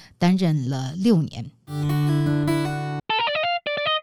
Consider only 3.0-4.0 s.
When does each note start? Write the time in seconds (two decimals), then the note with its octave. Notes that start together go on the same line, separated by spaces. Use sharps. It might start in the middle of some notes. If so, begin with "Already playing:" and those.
3.10 A4
3.19 A#4
3.27 D5
3.35 D#5
3.43 F5
3.67 D5
3.77 D5
3.86 D#5